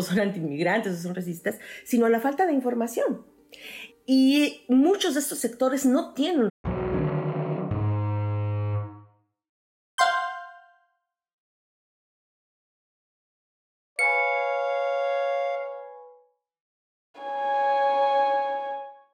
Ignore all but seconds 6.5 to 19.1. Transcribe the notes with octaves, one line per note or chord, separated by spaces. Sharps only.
B1 E2 F#3
D3 D#3 F#3 D4
G#2
F5 F#5 C6 G6
B4 C#5 F5 G#5 B5 C#7
C#5 G#5